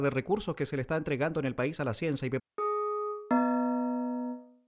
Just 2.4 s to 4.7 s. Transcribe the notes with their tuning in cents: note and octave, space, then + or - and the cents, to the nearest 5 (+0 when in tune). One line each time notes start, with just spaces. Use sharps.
G#4 +15 D#6 +0
B3 +10 D#5 -15 A#5 +0